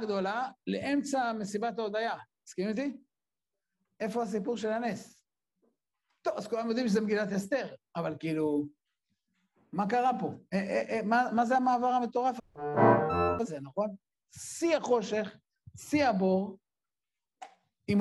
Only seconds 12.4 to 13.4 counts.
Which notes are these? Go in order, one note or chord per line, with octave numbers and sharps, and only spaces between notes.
D3
A#2 C#3 G3 A3
D#3
F2 E6